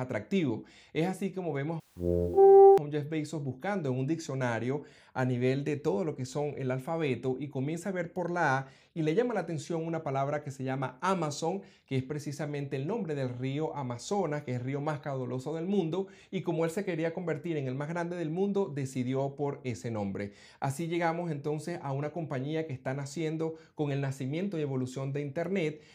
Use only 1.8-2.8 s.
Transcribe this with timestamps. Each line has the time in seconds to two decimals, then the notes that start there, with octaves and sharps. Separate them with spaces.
1.99 F2
2.36 G4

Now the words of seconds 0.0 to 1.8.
atractivo. Es así como vemos